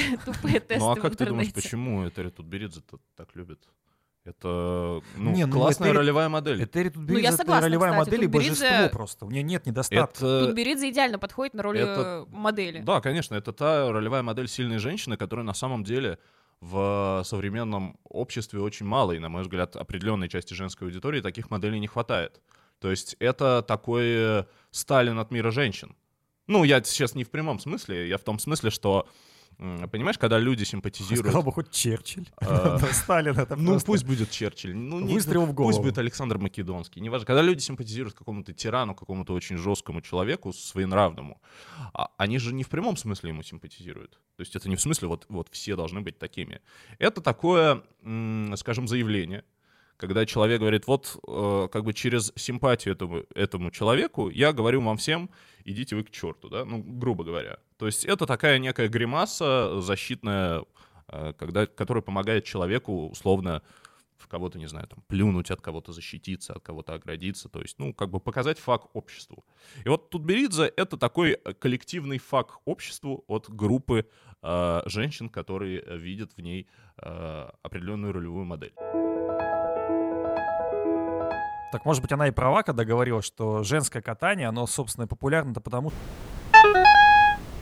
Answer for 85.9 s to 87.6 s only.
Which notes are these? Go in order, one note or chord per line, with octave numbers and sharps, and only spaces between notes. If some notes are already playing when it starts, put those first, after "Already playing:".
A5
G#4
F#4
G#5
G#5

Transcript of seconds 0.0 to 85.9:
тупые, тупые тесты Ну а как ты думаешь, почему Этери Тутберидзе так любит? Это ну, Не, ну, классная Этери- ролевая модель. Этери тут Ну, я это согласна, ролевая кстати, модель и Тутберидзе- божество просто. У нее нет недостатков. Это... Тутберидзе идеально подходит на роль это- модели. Да, конечно, это та ролевая модель сильной женщины, которая на самом деле в современном обществе очень мало, и, на мой взгляд, определенной части женской аудитории таких моделей не хватает. То есть это такой э, Сталин от мира женщин. Ну, я сейчас не в прямом смысле, я в том смысле, что, понимаешь, когда люди симпатизируют... Сказал бы хоть Черчилль. А, Сталин это Ну, пусть будет Черчилль. Ну, Выстрел в Пусть голову. будет Александр Македонский. Неважно. Когда люди симпатизируют какому-то тирану, какому-то очень жесткому человеку, своенравному, а они же не в прямом смысле ему симпатизируют. То есть это не в смысле вот, вот все должны быть такими. Это такое, скажем, заявление, когда человек говорит, вот э, как бы через симпатию этому, этому человеку я говорю вам всем, идите вы к черту, да, ну, грубо говоря. То есть это такая некая гримаса защитная, э, когда, которая помогает человеку условно в кого-то, не знаю, там, плюнуть, от кого-то защититься, от кого-то оградиться, то есть, ну, как бы показать факт обществу. И вот Тутберидзе— это такой э, коллективный факт обществу от группы э, женщин, которые э, видят в ней э, определенную ролевую модель. Так, может быть, она и права, когда говорила, что женское катание, оно, собственно, популярно-то потому,